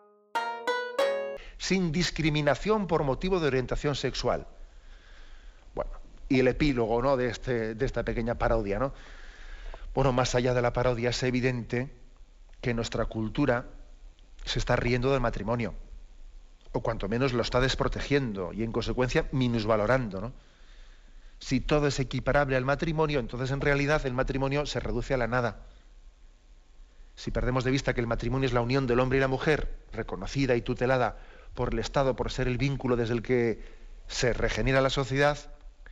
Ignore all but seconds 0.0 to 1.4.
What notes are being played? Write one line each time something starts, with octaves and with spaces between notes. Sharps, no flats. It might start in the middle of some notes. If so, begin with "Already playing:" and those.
Already playing: G#3
B2 A#3 A#4
B4
B2 G#3 C#5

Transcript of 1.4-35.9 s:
sin discriminación por motivo de orientación sexual. Bueno, y el epílogo ¿no? de, este, de esta pequeña parodia. ¿no? Bueno, más allá de la parodia es evidente que nuestra cultura se está riendo del matrimonio o cuanto menos lo está desprotegiendo y en consecuencia minusvalorando. ¿no? Si todo es equiparable al matrimonio, entonces en realidad el matrimonio se reduce a la nada. Si perdemos de vista que el matrimonio es la unión del hombre y la mujer, reconocida y tutelada por el Estado por ser el vínculo desde el que se regenera la sociedad,